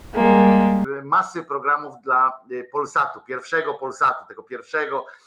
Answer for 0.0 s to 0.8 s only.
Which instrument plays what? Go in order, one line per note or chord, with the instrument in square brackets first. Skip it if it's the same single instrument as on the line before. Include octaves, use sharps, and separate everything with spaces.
[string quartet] G3 G#3 A#3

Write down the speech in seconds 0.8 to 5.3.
masy programów dla Polsatu, pierwszego Polsatu, tego pierwszego